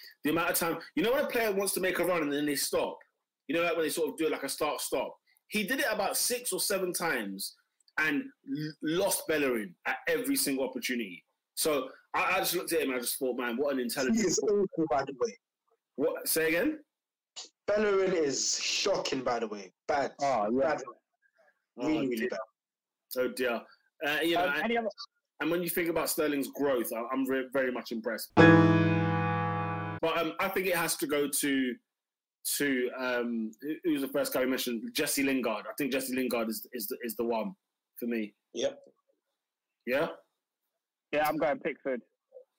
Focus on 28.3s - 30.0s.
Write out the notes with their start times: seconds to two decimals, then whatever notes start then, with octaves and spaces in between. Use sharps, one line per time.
28.37 G#2 E3 B4 G#6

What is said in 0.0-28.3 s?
the amount of time. You know when a player wants to make a run and then they stop. You know, like when they sort of do like a start stop. He did it about six or seven times and l- lost Bellerin at every single opportunity. So I, I just looked at him and I just thought, man, what an intelligent. He intelligent. is awful, by the way. What? Say again? Bellerin is shocking, by the way. Bad. oh yeah. Bad. Oh, Really, really bad. Oh dear. Uh, you know, Um, and, any other? and when you think about Sterling's growth, I- I'm re- very much impressed.